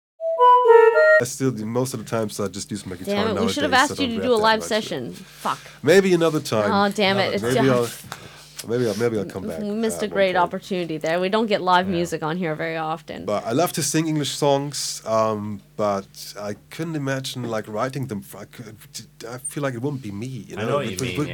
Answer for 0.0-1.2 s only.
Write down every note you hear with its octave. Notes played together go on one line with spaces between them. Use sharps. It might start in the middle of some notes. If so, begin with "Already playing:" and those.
E5
B4 B5
A4 A#4
D#5 F6